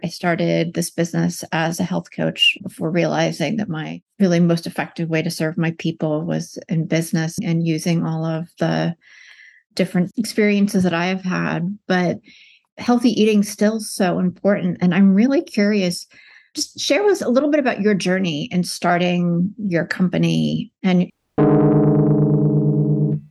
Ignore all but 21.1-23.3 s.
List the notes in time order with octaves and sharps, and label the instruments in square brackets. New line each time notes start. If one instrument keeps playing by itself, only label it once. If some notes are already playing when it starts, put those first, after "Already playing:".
[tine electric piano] D3 D#3 G#3